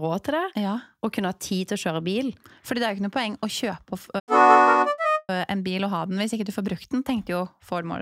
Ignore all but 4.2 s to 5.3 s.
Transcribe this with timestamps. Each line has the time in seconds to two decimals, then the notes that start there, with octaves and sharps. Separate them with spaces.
4.30 B3 D4 F#4 A4
4.49 A4
4.67 A#4
4.86 D5
5.00 E5
5.04 D#5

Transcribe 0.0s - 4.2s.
råd til det, Ja. og kunne ha tid til å kjøre bil. Fordi det er jo ikke noe poeng å kjøpe